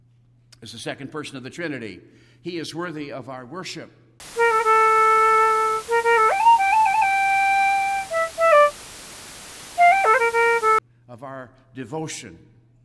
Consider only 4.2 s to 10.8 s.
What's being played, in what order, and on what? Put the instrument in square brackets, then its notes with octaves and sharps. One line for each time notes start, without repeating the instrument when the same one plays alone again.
[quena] A#4
A4
A#4
A4
A#4
A#4
A4
G5
A5
A#5
G5
A5
G5
A5
G5
E5
E5
D5
F5
G5
A4
C5
A#4
A#4
A4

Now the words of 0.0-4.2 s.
As the second person of the Trinity, he is worthy of our worship,